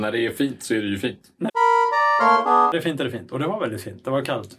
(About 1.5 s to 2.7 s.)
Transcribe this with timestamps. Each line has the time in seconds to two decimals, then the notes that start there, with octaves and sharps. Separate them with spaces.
1.56 A#4 B5
1.92 D5 A#5
2.20 A3 A#3 C#5 C6 F6
2.45 B3 D4 G#4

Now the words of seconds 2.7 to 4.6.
det är fint är det fint. Och det var väldigt fint. Det var kallt,